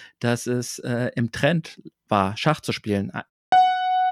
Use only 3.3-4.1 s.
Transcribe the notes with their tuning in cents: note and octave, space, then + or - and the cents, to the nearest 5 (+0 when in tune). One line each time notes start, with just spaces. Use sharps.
F#5 +0